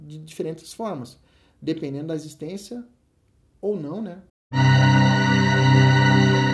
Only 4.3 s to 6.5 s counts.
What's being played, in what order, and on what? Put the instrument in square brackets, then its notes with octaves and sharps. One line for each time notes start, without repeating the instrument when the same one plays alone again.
[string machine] G2 C3 A#5 F#6 B6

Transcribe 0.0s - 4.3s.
de diferentes formas, dependendo da existência ou não né,